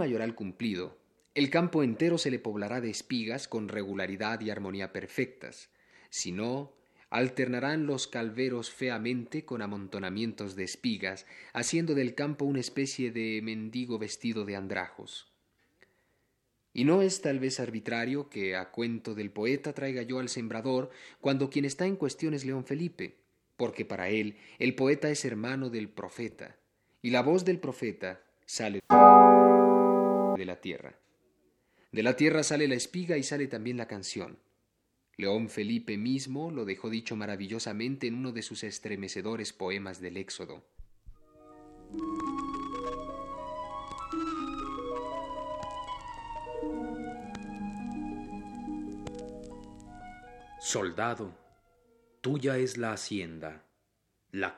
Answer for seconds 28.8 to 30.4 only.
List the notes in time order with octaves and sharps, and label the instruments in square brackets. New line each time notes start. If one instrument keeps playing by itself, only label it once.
[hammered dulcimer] G3 B3 G#4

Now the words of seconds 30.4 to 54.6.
de la tierra. De la tierra sale la espiga y sale también la canción. León Felipe mismo lo dejó dicho maravillosamente en uno de sus estremecedores poemas del Éxodo. Soldado, tuya es la hacienda, la